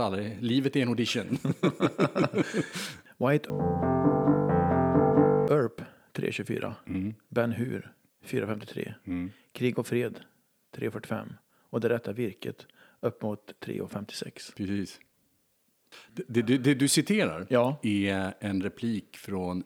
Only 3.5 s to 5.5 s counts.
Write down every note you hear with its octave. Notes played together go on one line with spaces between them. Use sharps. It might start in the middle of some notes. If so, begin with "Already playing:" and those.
Already playing: G1
F2
C3
G1
G1
F2
C3
G1
G1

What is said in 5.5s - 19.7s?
Earp 324. Mm. Ben Hur 453. Krig och fred 345. Och det rätta virket upp mot 356. Precis. Det, det, det du citerar Ja. är en replik från